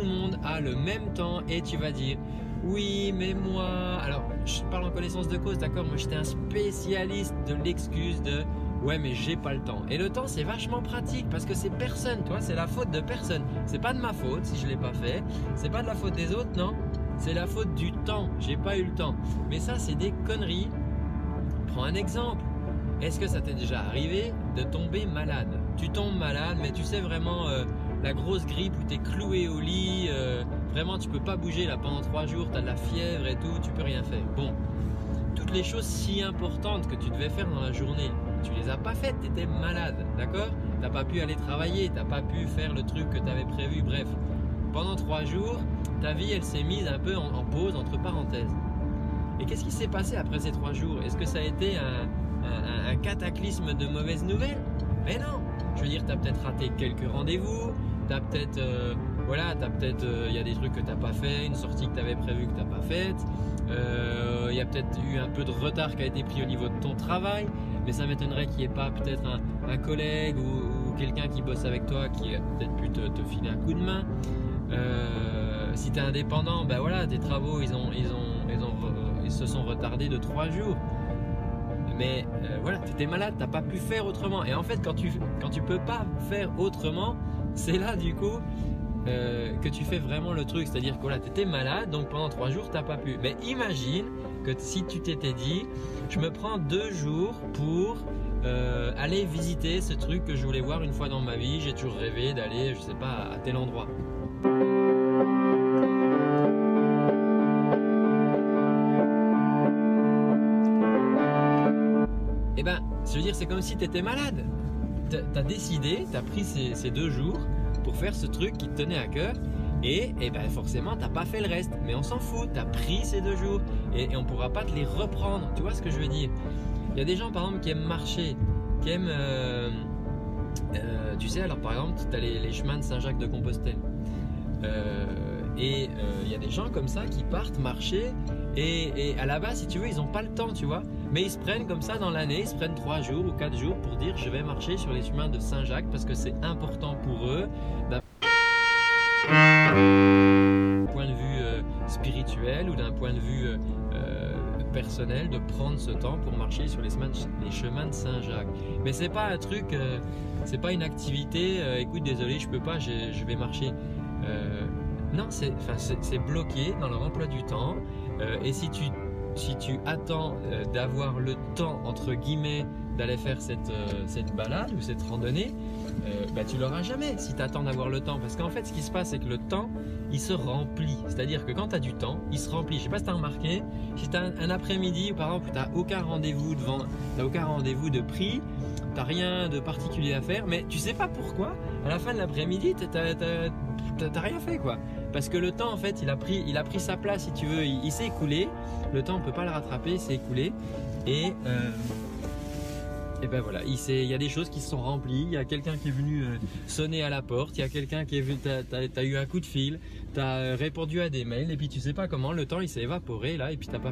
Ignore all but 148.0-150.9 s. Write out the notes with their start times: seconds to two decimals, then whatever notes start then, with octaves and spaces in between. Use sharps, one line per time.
148.24 A#4
149.27 D#3
149.72 G2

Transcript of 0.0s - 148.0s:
monde a le même temps et tu vas dire oui, mais moi. Alors, je parle en connaissance de cause, d'accord Moi, j'étais un spécialiste de l'excuse de ouais, mais j'ai pas le temps. Et le temps, c'est vachement pratique parce que c'est personne, toi, c'est la faute de personne. C'est pas de ma faute si je l'ai pas fait. C'est pas de la faute des autres, non. C'est la faute du temps. J'ai pas eu le temps. Mais ça, c'est des conneries. Prends un exemple. Est-ce que ça t'est déjà arrivé de tomber malade? Tu tombes malade, mais tu sais vraiment euh, la grosse grippe où tu es cloué au lit, euh, vraiment tu peux pas bouger là pendant trois jours, tu as de la fièvre et tout, tu peux rien faire. Bon, toutes les choses si importantes que tu devais faire dans la journée, tu les as pas faites, tu étais malade, d'accord? T'as pas pu aller travailler, t'as pas pu faire le truc que tu avais prévu, bref. Pendant trois jours, ta vie elle s'est mise un peu en pause, entre parenthèses. Et qu'est-ce qui s'est passé après ces trois jours? Est-ce que ça a été un, cataclysme de mauvaises nouvelles? Mais non, je veux dire, tu as peut-être raté quelques rendez-vous, tu as peut-être, euh, voilà, tu peut-être, il euh, y a des trucs que tu pas fait, une sortie que tu avais prévue que tu pas faite, il euh, y a peut-être eu un peu de retard qui a été pris au niveau de ton travail, mais ça m'étonnerait qu'il n'y ait pas peut-être un, collègue ou, quelqu'un qui bosse avec toi qui a peut-être pu te, filer un coup de main. Si tu es indépendant, ben voilà, tes travaux, ils, ont, ils, ont, ils, se sont retardés de trois jours mais euh, voilà, tu étais malade, t'as pas pu faire autrement. Et en fait, quand tu quand tu peux pas faire autrement, c'est là du coup euh, que tu fais vraiment le truc. C'est-à-dire que voilà, étais malade, donc pendant trois jours t'as pas pu. Mais imagine que si tu t'étais dit, je me prends deux jours pour euh, aller visiter ce truc que je voulais voir une fois dans ma vie. J'ai toujours rêvé d'aller, je sais pas, à tel endroit. Je veux dire, c'est comme si tu étais malade. Tu as décidé, tu as pris ces, deux jours pour faire ce truc qui te tenait à cœur. Et, eh ben forcément, t'as pas fait le reste. Mais on s'en fout, tu as pris ces deux jours. Et, on pourra pas te les reprendre. Tu vois ce que je veux dire? Il y a des gens, par exemple, qui aiment marcher, qui aiment... Euh, euh, tu sais, alors par exemple, tu as les, chemins de Saint-Jacques de Compostelle. et il y a des gens comme ça qui partent marcher et, à la base, si tu veux, ils n'ont pas le temps, tu vois. Mais ils se prennent comme ça dans l'année, ils se prennent trois jours ou quatre jours pour dire je vais marcher sur les chemins de Saint-Jacques parce que c'est important pour eux d'un